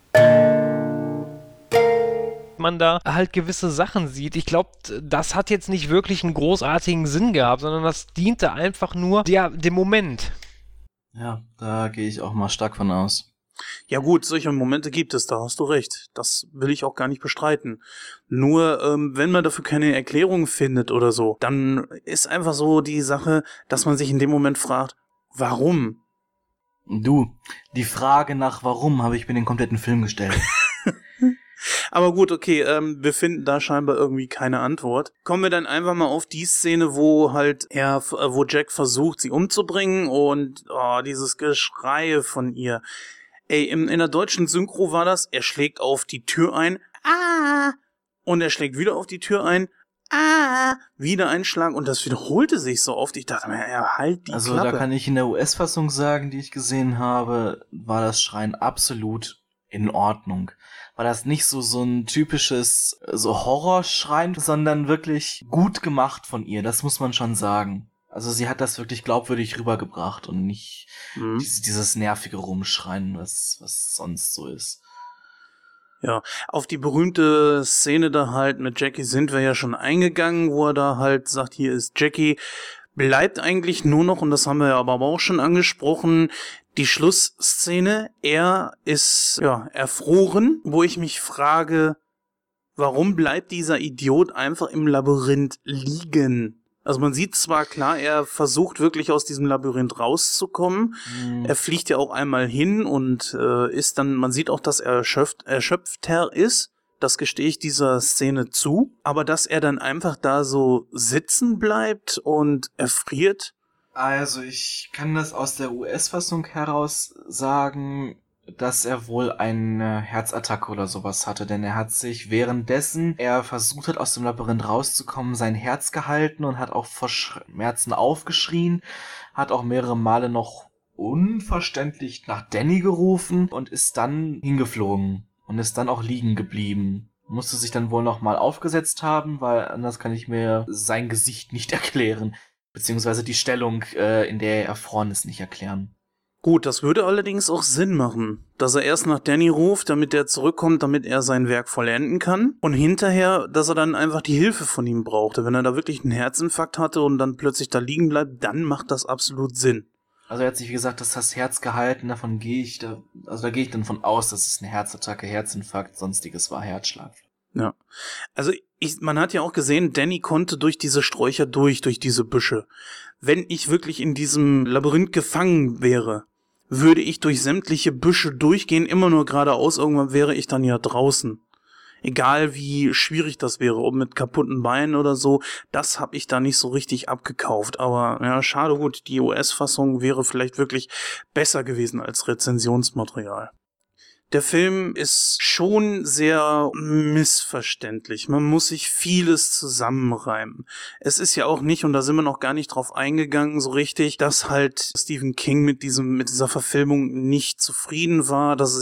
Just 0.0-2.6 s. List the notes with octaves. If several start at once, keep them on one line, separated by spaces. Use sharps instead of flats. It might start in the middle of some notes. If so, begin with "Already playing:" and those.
A#2 D3 D#5
D2 A#4 F5